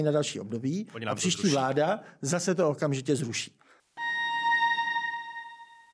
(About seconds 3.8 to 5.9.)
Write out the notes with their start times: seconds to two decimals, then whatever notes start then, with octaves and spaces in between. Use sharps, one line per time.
3.99 A#5